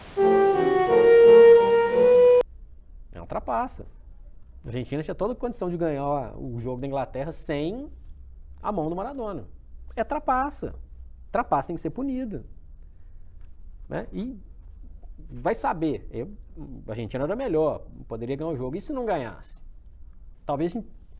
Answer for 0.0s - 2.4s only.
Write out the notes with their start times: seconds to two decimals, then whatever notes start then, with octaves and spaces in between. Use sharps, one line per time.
0.18 A2 F3 A3 G4
0.52 E2 C#3 E3 F#4
0.87 A2 F3 A3 A#4
1.21 A#2 F#3 A3
1.55 A#2 G3 A#4
1.89 A#2 F#3 A3 B4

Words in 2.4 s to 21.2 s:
É uma trapaça. A Argentina tinha toda a condição de ganhar o jogo da Inglaterra sem a mão do Maradona. É trapaça. Trapaça tem que ser punida. Né? E vai saber. Eu, a Argentina era melhor, poderia ganhar o jogo. E se não ganhasse? Talvez